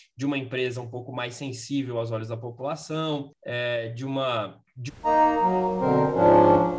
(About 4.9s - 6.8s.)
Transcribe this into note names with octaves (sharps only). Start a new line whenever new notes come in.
A#3 D#4 A#5
F#3 A#3
B2 D3 C4 A#4 C5
G#2 F3 C#4 D4